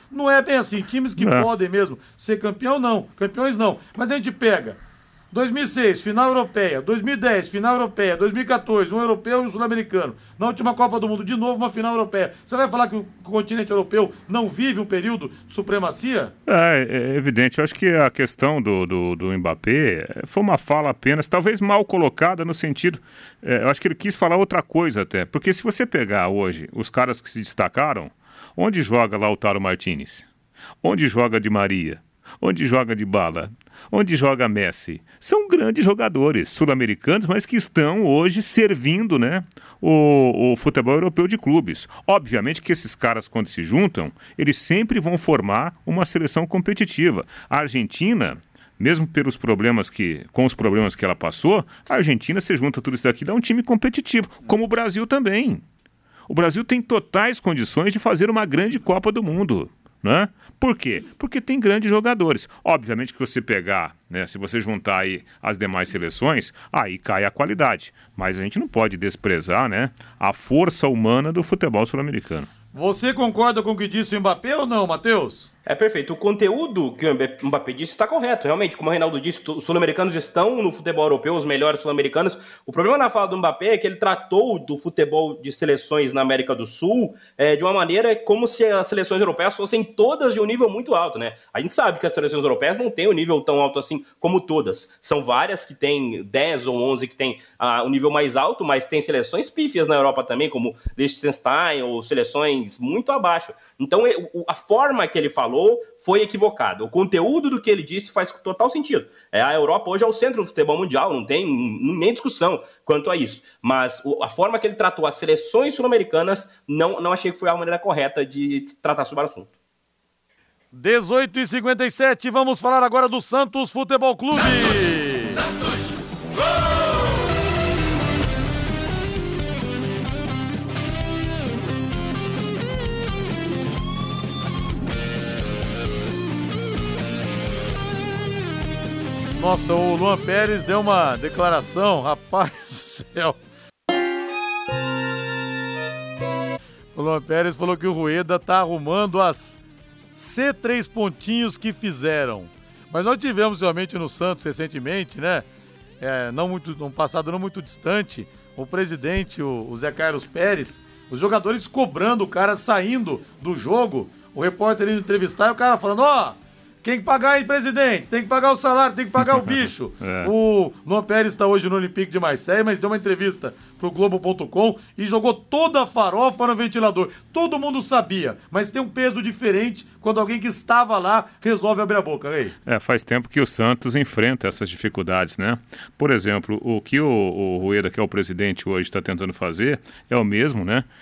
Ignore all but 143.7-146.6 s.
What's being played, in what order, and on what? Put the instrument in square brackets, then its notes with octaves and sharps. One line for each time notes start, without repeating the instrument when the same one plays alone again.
[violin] C#4 G4 [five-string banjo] F4
[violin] G#5 D#6
[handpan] C3 C5 [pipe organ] A#4 A5 A#6 [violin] F6
[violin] D#5
[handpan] C3 B4 [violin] E4 C#5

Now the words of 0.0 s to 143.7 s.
Não é bem assim, times que é. podem mesmo ser campeão, não, campeões não. Mas a gente pega 2006, final europeia. 2010, final europeia. 2014, um europeu e um sul-americano. Na última Copa do Mundo, de novo, uma final europeia. Você vai falar que o continente europeu não vive um período de supremacia? É, é evidente. Eu acho que a questão do, do, do Mbappé foi uma fala apenas, talvez mal colocada no sentido. É, eu acho que ele quis falar outra coisa até. Porque se você pegar hoje os caras que se destacaram, onde joga Lautaro Martinez? Onde joga Di Maria? Onde joga de bala? Onde joga Messi? São grandes jogadores sul-americanos, mas que estão hoje servindo né, o, o, futebol europeu de clubes. Obviamente que esses caras, quando se juntam, eles sempre vão formar uma seleção competitiva. A Argentina mesmo pelos problemas que, com os problemas que ela passou, a Argentina se junta tudo isso daqui dá um time competitivo, como o Brasil também. O Brasil tem totais condições de fazer uma grande Copa do Mundo. Né? Por quê? Porque tem grandes jogadores. Obviamente que você pegar, né, se você juntar aí as demais seleções, aí cai a qualidade. Mas a gente não pode desprezar né, a força humana do futebol sul-americano. Você concorda com o que disse o Mbappé ou não, Matheus? É perfeito. O conteúdo que o Mbappé disse está correto. Realmente, como o Reinaldo disse, os sul-americanos estão no futebol europeu, os melhores sul-americanos. O problema na fala do Mbappé é que ele tratou do futebol de seleções na América do Sul é, de uma maneira como se as seleções europeias fossem todas de um nível muito alto, né? A gente sabe que as seleções europeias não têm um nível tão alto assim como todas. São várias que têm 10 ou 11 que têm ah, um nível mais alto, mas tem seleções pífias na Europa também, como Liechtenstein ou seleções muito abaixo. Então, a forma que ele falou falou foi equivocado. O conteúdo do que ele disse faz total sentido. É, a Europa hoje é o centro do futebol mundial, não tem nem discussão quanto a isso. Mas a forma que ele tratou as seleções sul-americanas, não, não achei que foi a maneira correta de tratar sobre o assunto. 18 e 57 vamos falar agora do Santos Futebol Clube. Santos, Santos. Nossa, o Luan Pérez deu uma declaração, rapaz do céu.